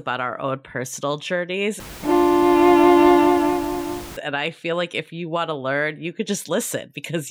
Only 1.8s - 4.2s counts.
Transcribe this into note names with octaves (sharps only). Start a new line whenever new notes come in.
D4 F4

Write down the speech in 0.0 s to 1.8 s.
about our own personal journeys.